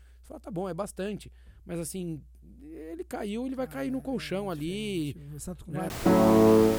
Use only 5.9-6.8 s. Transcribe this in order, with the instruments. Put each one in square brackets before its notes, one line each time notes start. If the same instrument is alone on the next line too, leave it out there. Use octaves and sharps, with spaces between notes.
[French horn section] A2 [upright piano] F#3 C#4 E4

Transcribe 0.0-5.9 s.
Você fala, tá bom, é bastante. Mas assim, ele caiu, ele vai Ah, cair no colchão é ali. diferente. O salto com né?